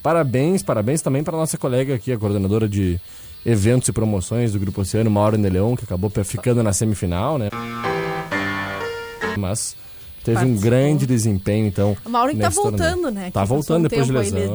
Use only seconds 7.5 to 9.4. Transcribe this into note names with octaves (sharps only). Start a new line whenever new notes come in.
A#2
G#1 E3 G4 G5 C6
G#1 G2 D5 A6 A#6 C7
A#4
F#2 A3 A4 G#6 A#6